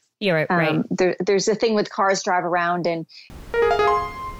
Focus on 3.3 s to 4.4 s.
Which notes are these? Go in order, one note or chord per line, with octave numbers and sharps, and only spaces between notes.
A#4
G#4
F5
G#4
C6